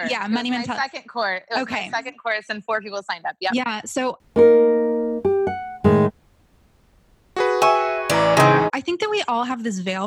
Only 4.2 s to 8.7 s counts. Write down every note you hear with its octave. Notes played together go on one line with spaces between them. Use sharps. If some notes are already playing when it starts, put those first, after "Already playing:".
A#3 D#4 A#4
G4
F#5
A2 D#3 G#3
F#4 G#4 B4
E5 G#5 C#6
A1 E3 D5 A#5
C#3 G#3 C4 D#4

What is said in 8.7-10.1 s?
I think that we all have this veil